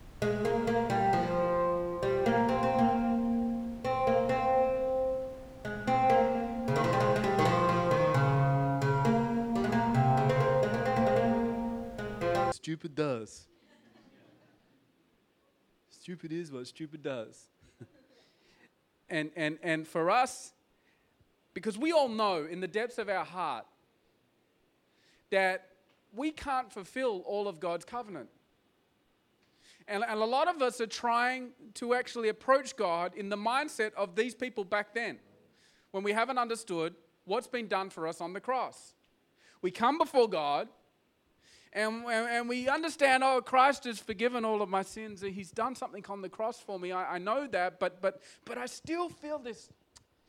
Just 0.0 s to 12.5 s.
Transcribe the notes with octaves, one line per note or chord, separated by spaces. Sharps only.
G#3
A#3
A#3
G3
F3
G3
A#3
C4
C4
A#3
C4
A#3
C4
G#3
C4
A#3
C#3
D#3
F3
G3
G#3
G#3
G3
D#3
F3
F3
D#3
C#3
C#3
A#3
G3
G#3
A#3
C3
C#3
C4
A#3
G#3
A#3
C4
A#3
G#3
A#3
G#3
F3
G3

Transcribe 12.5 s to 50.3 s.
stupid does. stupid is what stupid does. and, and, and for us, because we all know in the depths of our heart that we can't fulfill all of God's covenant. And, and a lot of us are trying to actually approach God in the mindset of these people back then when we haven't understood what's been done for us on the cross. We come before God and, and we understand, oh, Christ has forgiven all of my sins. He's done something on the cross for me. I, I know that, but, but, but I still feel this.